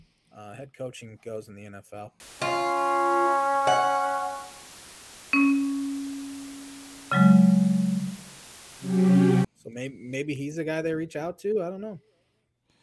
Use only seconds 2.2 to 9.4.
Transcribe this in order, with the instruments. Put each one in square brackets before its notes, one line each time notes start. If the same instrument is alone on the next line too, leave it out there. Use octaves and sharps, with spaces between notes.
[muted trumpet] C#4 [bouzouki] F4
[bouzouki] F#5
[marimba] C#4
C#3 F#3 G#3
[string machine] C3 F#3 C#4 G4